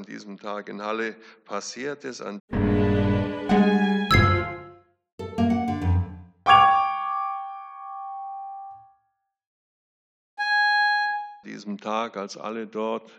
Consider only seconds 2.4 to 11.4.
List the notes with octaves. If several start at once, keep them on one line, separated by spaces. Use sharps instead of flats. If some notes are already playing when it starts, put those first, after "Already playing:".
D#1 G2 G#3 A#3 D4 B4
G3 G#3 F#5 G#5
F#2 D3 F3 F4 E6 G#6 C7
A4
A#3
F#5
D3
F2
G5 C#6 D6 G#6 F7
G#5